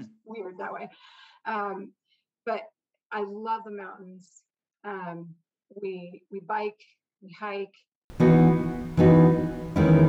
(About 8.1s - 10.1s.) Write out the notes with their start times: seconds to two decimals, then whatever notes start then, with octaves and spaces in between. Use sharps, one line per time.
8.20 E3 B3 D#4 F#4
8.97 E3 B3 D#4 F#4
9.76 E2 D#3 G#3 C#4 E4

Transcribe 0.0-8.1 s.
of weird that way. Um, but I love the mountains. Um, we we bike, we hike,